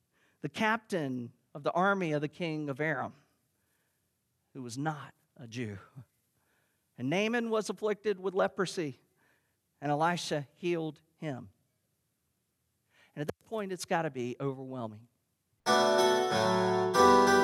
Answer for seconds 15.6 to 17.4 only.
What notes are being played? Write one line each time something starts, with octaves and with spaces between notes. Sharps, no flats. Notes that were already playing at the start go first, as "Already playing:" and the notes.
B2 A3 D4 F#4
F#4 A4
A2 F#3 A3
E2 B2 G3 B3 G4 B4
G4 B4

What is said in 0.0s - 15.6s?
the captain of the army of the king of Aram, who was not a Jew. And Naaman was afflicted with leprosy, and Elisha healed him. And at this point, it's got to be overwhelming.